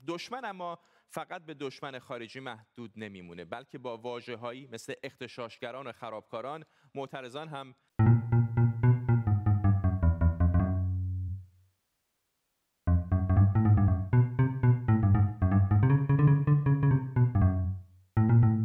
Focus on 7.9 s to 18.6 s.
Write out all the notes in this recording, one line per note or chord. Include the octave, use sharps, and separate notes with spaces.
A2
A#2
A#2
A#2
B2
A#2
G#2
G#2
G2
F#2
E2
E2
F2
F2
F#2
F2
F#2
F#2
G2
A2
G#2
G2
F#2
B2
C3
B2
A2
G2
G#2
F#2
G2
G#2
C3
C#3
C#3
D3
C#3
D3
C#3
C#3
C3
B2
G2
F#2
A2
A#2
A2